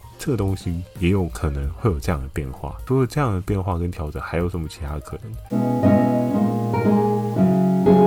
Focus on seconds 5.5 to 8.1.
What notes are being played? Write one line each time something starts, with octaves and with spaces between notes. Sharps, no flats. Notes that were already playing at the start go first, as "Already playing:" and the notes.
Already playing: B2 G#3 C#4 E4
B2 G#3 C#4 E4 D#5
A#2 G#3 D#4
A#4
A#2 G#3 D#4 G#4
C#3 F#3 C#4 E4
C#3 F#3 C#4 E4 G#4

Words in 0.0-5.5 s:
这个东西也有可能会有这样的变化。除了这样的变化跟调整，还有什么其他可能？